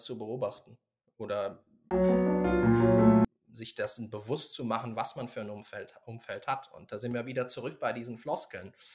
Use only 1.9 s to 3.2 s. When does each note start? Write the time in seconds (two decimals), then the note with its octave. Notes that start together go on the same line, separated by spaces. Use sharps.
1.91 F#3
2.09 B3
2.26 D4
2.44 F4
2.63 A#2
2.80 F#3
2.98 A3